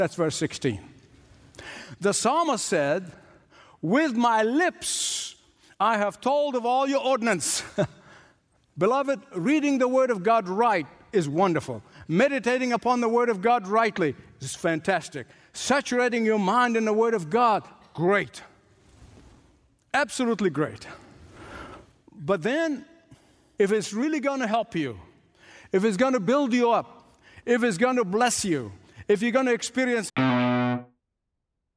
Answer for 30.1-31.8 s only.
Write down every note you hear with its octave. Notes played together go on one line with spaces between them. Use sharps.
C3
B2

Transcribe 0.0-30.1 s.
That's verse 16. The psalmist said, With my lips I have told of all your ordinance. Beloved, reading the Word of God right is wonderful. Meditating upon the Word of God rightly is fantastic. Saturating your mind in the Word of God, great. Absolutely great. But then, if it's really going to help you, if it's going to build you up, if it's going to bless you, if you're going to experience